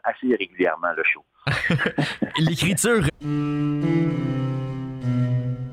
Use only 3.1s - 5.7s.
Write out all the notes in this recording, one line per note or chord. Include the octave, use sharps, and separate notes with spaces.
D3
E3
C3
B2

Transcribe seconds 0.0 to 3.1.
assez régulièrement, le show. L'écriture,